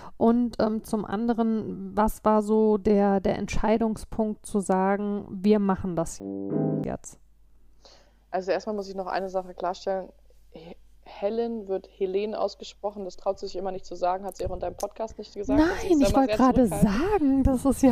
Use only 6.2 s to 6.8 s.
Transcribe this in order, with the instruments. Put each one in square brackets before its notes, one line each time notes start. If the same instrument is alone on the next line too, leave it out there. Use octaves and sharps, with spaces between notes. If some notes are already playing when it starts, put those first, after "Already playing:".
Already playing: [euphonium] G2
[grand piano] D#3 G#3 C4 E4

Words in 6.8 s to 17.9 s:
jetzt? Also erstmal muss ich noch eine Sache klarstellen. Helen wird Helene ausgesprochen. Das traut sie sich immer nicht zu sagen, hat sie auch in deinem Podcast nicht gesagt. Nein, ich wollte gerade sagen, das ist ja.